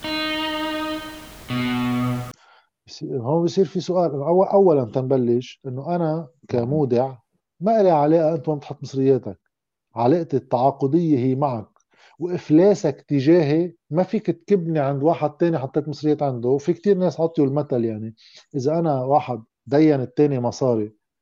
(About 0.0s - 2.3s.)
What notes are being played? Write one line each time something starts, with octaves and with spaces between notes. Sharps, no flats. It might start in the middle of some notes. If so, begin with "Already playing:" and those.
D#4
B2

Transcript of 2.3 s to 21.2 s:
هون بصير في سؤال. اولا تنبلش إنه أنا كمودع ما لي علاقة أنت وين بتحط مصرياتك. علاقتي التعاقدية هي معك. وإفلاسك تجاهي ما فيك تكبني عند واحد تاني حطيت مصريات عنده. وفي كتير ناس عطيوا المثل يعني. إذا أنا واحد دين التاني مصاري